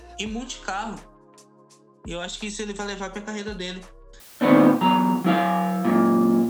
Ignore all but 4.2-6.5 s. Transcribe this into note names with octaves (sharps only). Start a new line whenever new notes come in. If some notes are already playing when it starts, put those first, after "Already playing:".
A#2 D#3 A3 B3 C4 D4
E2 F#3 A#5
F#3 E4 F5
F#2 A#2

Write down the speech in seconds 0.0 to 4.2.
em Monte Carlo. E eu acho que isso ele vai levar para a carreira dele.